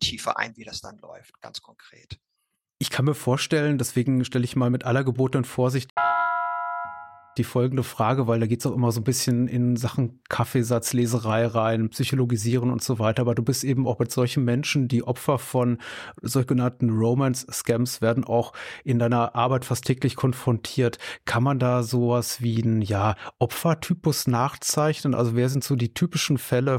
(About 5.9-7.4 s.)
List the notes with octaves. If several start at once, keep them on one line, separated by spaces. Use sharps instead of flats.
F5 G#5 B5 E6 F6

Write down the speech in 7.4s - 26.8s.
die folgende Frage, weil da geht es auch immer so ein bisschen in Sachen Kaffeesatzleserei rein, Psychologisieren und so weiter. Aber du bist eben auch mit solchen Menschen, die Opfer von sogenannten Romance-Scams werden, auch in deiner Arbeit fast täglich konfrontiert. Kann man da sowas wie ein ja, Opfertypus nachzeichnen? Also wer sind so die typischen Fälle